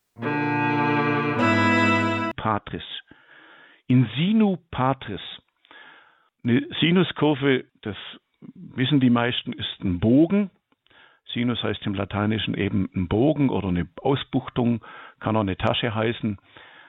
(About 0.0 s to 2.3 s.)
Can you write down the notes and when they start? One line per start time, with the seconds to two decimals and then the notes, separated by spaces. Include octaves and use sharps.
0.19 A#2 D3
1.38 G#2 B3 E4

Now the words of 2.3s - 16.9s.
patris in Sinu Patris. Eine Sinuskurve, das wissen die meisten, ist ein Bogen. Sinus heißt im Lateinischen eben ein Bogen oder eine Ausbuchtung, kann auch eine Tasche heißen.